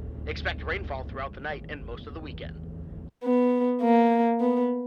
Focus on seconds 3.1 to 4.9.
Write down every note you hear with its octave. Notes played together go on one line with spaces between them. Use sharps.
B3
A#3
B3